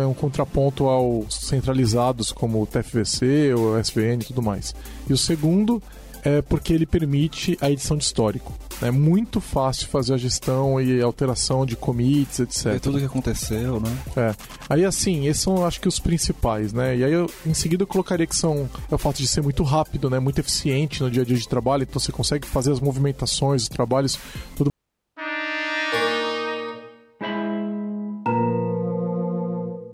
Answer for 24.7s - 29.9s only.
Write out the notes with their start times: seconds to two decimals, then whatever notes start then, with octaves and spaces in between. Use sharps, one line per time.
25.19 D4 D#4
25.92 A#2 C#6
27.21 G#3 E4 C5 E5 B5
28.26 A#2 F3 A3 A#4 B4 A#5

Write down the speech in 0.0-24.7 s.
é um contraponto aos centralizados como o TFVC, o SVN e tudo mais. E o segundo é porque ele permite a edição de histórico. É muito fácil fazer a gestão e alteração de commits, etc. É tudo que aconteceu, né? É. Aí assim, esses são acho que os principais, né? E aí eu em seguida eu colocaria que são é o fato de ser muito rápido, né? Muito eficiente no dia a dia de trabalho, então você consegue fazer as movimentações, os trabalhos, tudo